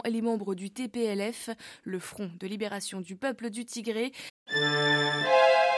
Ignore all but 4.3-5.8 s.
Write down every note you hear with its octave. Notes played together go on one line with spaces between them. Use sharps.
D3 A6
C5 E5 F5 G#5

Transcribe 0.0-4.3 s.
et les membres du TPLF, le Front de libération du peuple du Tigré,